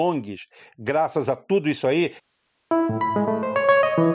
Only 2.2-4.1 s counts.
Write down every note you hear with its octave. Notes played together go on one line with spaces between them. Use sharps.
E4
A2
B5
G#3
A3
C5
C#5
C#5
D#5
E3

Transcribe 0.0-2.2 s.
ONGs, graças a tudo isso aí,